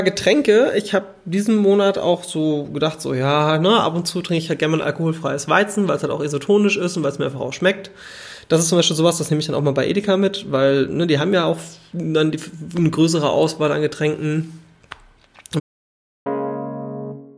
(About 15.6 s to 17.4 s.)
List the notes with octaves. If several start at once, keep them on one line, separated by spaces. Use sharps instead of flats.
C#3 G#3 A#3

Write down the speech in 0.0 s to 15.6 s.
Getränke, ich habe diesen Monat auch so gedacht, so ja, ne, ab und zu trinke ich halt gerne mal alkoholfreies Weizen, weil es halt auch isotonisch ist und weil es mir einfach auch schmeckt. Das ist zum Beispiel sowas, das nehme ich dann auch mal bei Edeka mit, weil ne, die haben ja auch dann die, eine größere Auswahl an Getränken. Ich